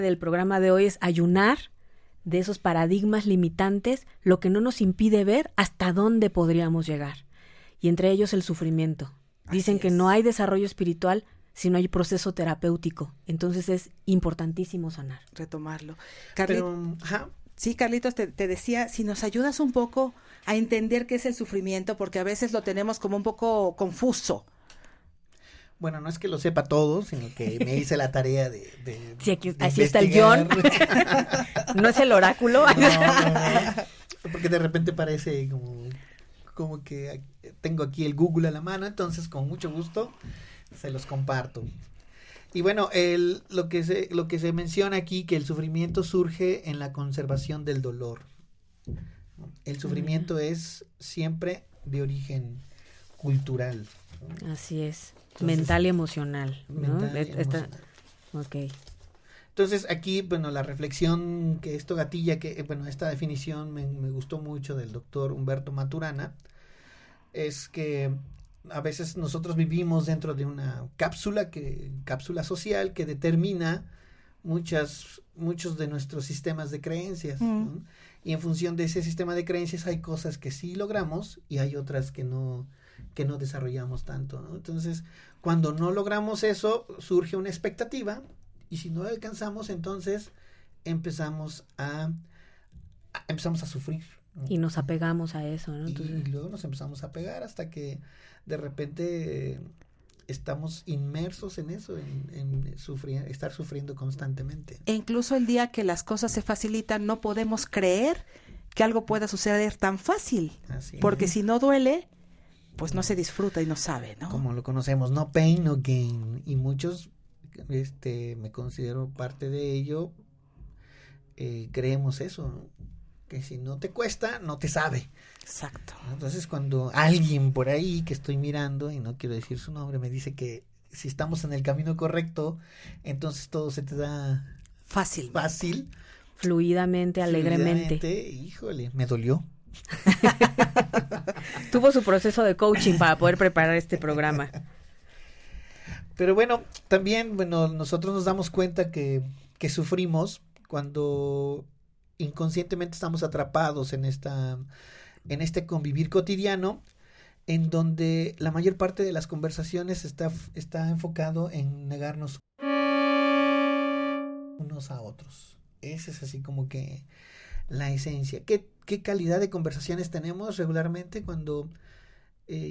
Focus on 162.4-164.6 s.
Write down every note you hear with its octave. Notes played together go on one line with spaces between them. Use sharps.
C#4 D5